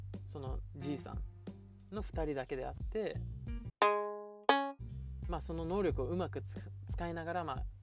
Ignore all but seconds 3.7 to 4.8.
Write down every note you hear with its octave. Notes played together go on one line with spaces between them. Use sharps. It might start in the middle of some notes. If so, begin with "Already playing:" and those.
G#3
C#4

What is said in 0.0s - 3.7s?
そのじいさん の2人だけであって